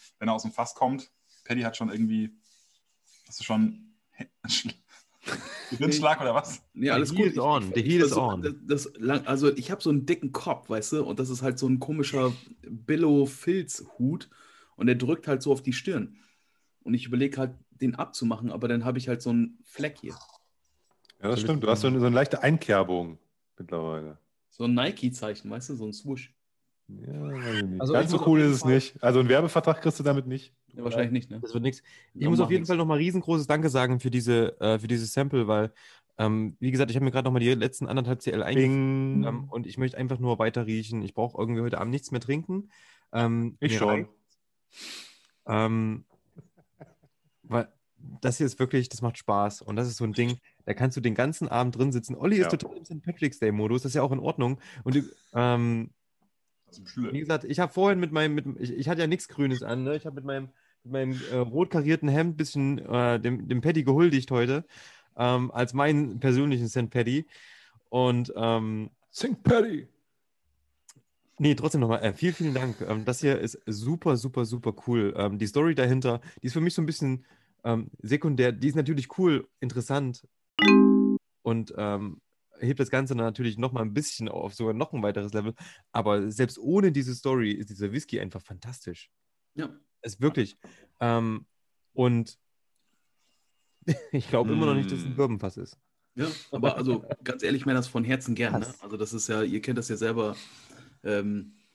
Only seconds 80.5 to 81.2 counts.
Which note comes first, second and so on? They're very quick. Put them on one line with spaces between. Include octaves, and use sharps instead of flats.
D#4 G#3 G4 C4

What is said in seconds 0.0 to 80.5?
wenn er aus dem Fass kommt, Paddy hat schon irgendwie, hast du schon Windschlag oder was? Nee, alles The gut. heat is on, the heat is on. Das, das, also ich habe so einen dicken Kopf, weißt du, und das ist halt so ein komischer Billo-Filzhut und der drückt halt so auf die Stirn. Und ich überlege halt, den abzumachen, aber dann habe ich halt so einen Fleck hier. Ja, das stimmt. Du hast so eine, so eine leichte Einkerbung mittlerweile. So ein Nike-Zeichen, weißt du, so ein Swoosh. Ja, weiß ich nicht. Also Ganz so cool ist es Fall- nicht. Also einen Werbevertrag kriegst du damit nicht. Ja, wahrscheinlich nicht, ne? Das wird nichts. Ich muss auf jeden nix. Fall nochmal riesengroßes Danke sagen für diese, äh, für dieses Sample, weil, ähm, wie gesagt, ich habe mir gerade nochmal die letzten anderthalb CL eingeführt Bing. ähm, und ich möchte einfach nur weiter riechen. Ich brauche irgendwie heute Abend nichts mehr trinken. Ähm, ich schon. Ähm, weil das hier ist wirklich, das macht Spaß und das ist so ein Ding, da kannst du den ganzen Abend drin sitzen. Olli ist Ja. total im St. Patrick's Day Modus, das ist ja auch in Ordnung. Und du- ähm, Dem Schüler. wie gesagt, ich habe vorhin mit meinem, mit, ich, ich hatte ja nichts Grünes an, ne? Ich habe mit meinem, mit meinem äh, rot karierten Hemd bisschen äh, dem, dem Paddy gehuldigt heute, ähm, als meinen persönlichen St. Paddy. Und ähm, Sing Paddy. nee, trotzdem nochmal, äh, vielen, vielen Dank. Ähm, das hier ist super, super, super cool. Ähm, die Story dahinter, die ist für mich so ein bisschen ähm, sekundär. Die ist natürlich cool, interessant